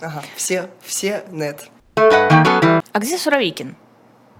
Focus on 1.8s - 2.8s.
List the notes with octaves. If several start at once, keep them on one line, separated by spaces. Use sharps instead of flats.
A3
G2 B4 D#5 F#5
D#3 A#3 G5
F#3 B3 C#4 A4
E3 G3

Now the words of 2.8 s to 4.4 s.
А где Суровикин?